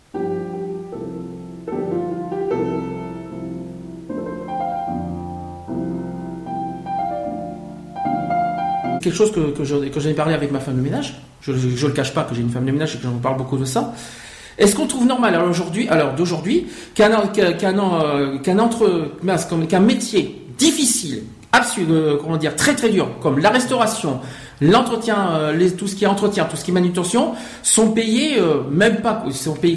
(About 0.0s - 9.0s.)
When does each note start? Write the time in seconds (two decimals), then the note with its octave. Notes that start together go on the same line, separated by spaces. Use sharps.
0.14 G2 F3 G4
0.53 G4
0.92 C2 C3 F3 A4
1.68 A4
1.72 G2 D3 F3 G4
1.91 F4
2.11 F4
2.32 G4
2.51 C2 C3 F3 A4
3.30 C2 C3 F3
4.09 D2 D3 F3 C5
4.18 A4
4.26 C5
4.48 G5
4.60 F5
4.72 G5
4.88 F2 D3 F3
5.68 C2 C3 F3
6.46 C2 C3 F3 G5
6.86 G5
6.99 F5
7.11 D5
7.23 D2 D3 F3 F5
7.96 G5
8.05 D2 D3 F3 F5
8.30 F5
8.58 G5
8.84 C3 F3 F5